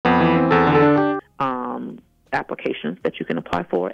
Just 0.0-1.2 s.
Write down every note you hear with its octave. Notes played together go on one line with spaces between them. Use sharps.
F2 B3
E3
C4
E2 A4
D3
A4
D4
G4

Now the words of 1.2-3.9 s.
um, applications that you can apply for.